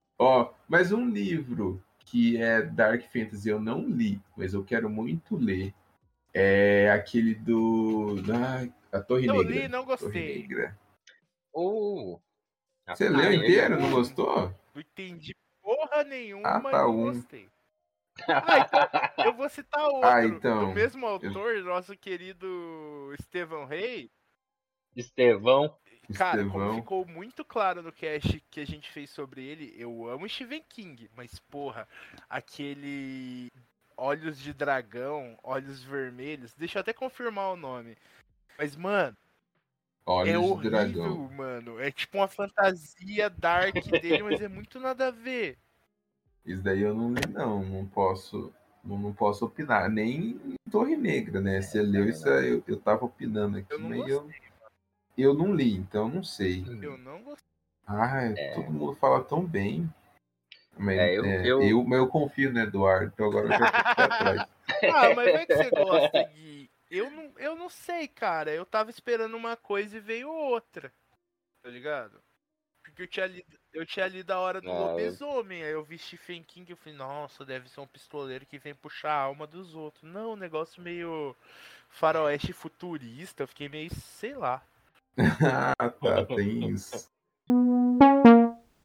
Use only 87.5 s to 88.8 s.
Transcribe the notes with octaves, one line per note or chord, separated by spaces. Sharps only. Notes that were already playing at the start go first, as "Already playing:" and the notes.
Already playing: B3
C#4
A#3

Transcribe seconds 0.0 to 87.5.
Ó, mas um livro que é Dark Fantasy eu não li, mas eu quero muito ler. É aquele do. Ai, a Torre Eu Negra. li, não gostei. Uh. Você leu inteiro? Não gostou? Não entendi porra nenhuma, Ah, mas tá, não um. gostei. Ah, então, eu vou citar outro. Ah, então, Do mesmo autor, nosso querido Estevão Rei. Estevão. Cara, como Estevão. ficou muito claro no cast que a gente fez sobre ele, eu amo Stephen King, mas porra, aquele Olhos de Dragão, Olhos Vermelhos, deixa eu até confirmar o nome. Mas, mano, Olhos é de horrível, dragão. mano. É tipo uma fantasia dark dele, mas é muito nada a ver. Isso daí eu não li, não. Não posso. Não, não posso opinar. Nem em Torre Negra, né? Você leu isso, eu, eu tava opinando aqui, Eu não mas eu, eu não li, então eu não sei. Eu não gostei. Ai, É. todo mundo fala tão bem. Mas, É, eu- é, eu- eu, mas eu confio no Eduardo, então agora eu já fico pra trás. Ah, mas vai que você gosta, Gui. Eu não, eu não sei, cara. Eu tava esperando uma coisa e veio outra. Tá ligado? Porque eu tinha lido, eu tinha lido a hora do Ah, eu- lobisomem. Aí eu vi Stephen King e eu falei, nossa, deve ser um pistoleiro que vem puxar a alma dos outros. Não, um negócio meio faroeste futurista. Eu fiquei meio, sei lá. ah, tá, tem isso.